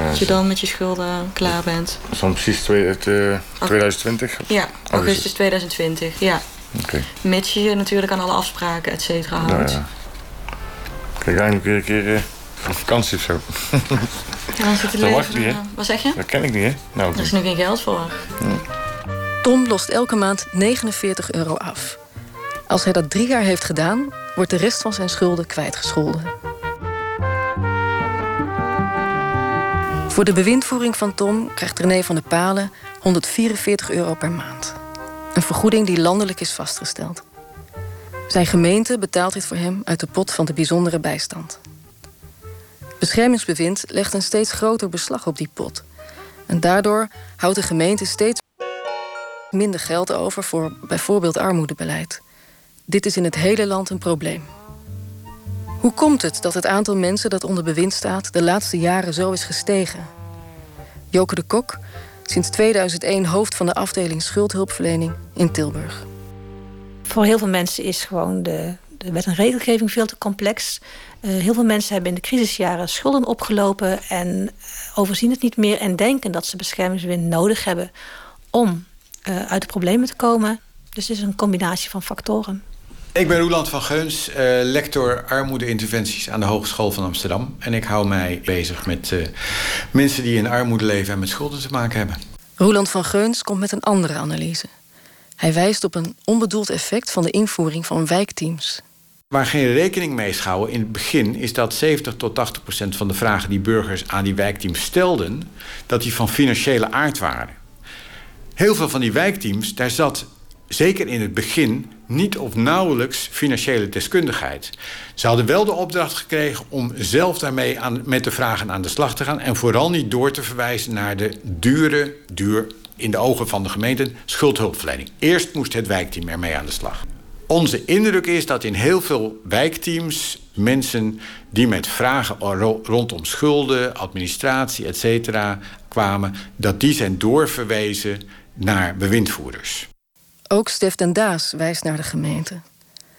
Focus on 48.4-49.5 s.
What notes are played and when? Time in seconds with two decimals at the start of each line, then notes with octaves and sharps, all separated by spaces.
48.60 F#4 B4 C#5
48.85 A#4 D5 G#5
49.15 F6